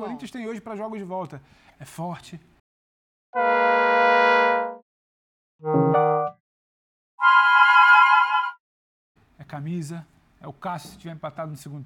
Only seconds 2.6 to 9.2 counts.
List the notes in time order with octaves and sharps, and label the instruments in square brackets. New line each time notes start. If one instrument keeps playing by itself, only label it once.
[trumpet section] G#3 A#3 B4 F5
[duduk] D#3
[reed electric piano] C#3 E3 C#4
D5 F#5 D6
[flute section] G#5 B5 C6 F6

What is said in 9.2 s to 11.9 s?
é camisa, é o Cássio se tiver empatado no segundo